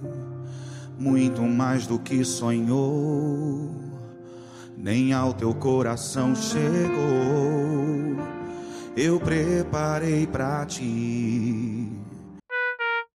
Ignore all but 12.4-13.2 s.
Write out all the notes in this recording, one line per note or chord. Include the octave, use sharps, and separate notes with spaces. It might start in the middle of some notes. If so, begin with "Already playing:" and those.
B4
A#4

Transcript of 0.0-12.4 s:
muito mais do que sonhou, nem ao teu coração chegou. Eu preparei para ti,